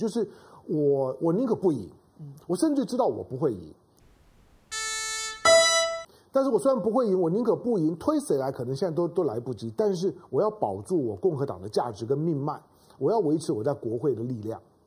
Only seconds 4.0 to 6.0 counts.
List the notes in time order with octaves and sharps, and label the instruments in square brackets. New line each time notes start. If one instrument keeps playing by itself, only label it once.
[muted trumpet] A4
[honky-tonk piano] E5 [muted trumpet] B5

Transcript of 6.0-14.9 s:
但是我虽然不会赢，我宁可不赢，推谁来可能现在都都来不及，但是我要保住我共和党的价值跟命脉。我要维持我在国会的力量，